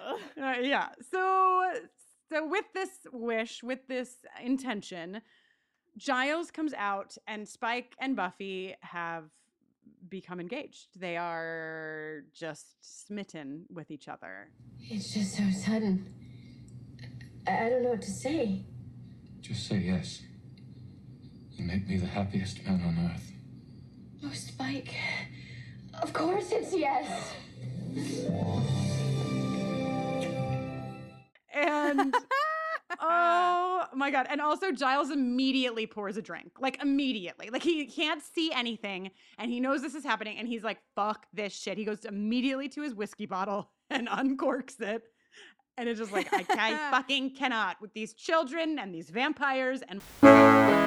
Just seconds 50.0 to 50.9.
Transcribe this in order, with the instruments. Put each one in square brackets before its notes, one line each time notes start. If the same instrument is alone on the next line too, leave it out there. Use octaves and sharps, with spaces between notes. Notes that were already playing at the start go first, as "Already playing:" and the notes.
[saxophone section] A2 [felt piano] C#4
[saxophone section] E3 G#3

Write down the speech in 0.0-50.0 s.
Uh, yeah. So so with this wish, with this intention, Giles comes out and Spike and Buffy have become engaged. They are just smitten with each other. It's just so sudden. I, I don't know what to say. Just say yes. You make me the happiest man on earth. Oh, Spike. Of course it's yes. And oh my god. And also Giles immediately pours a drink. Like immediately. Like he can't see anything and he knows this is happening and he's like, fuck this shit. He goes immediately to his whiskey bottle and uncorks it. And it's just like, I, I fucking cannot with these children and these vampires and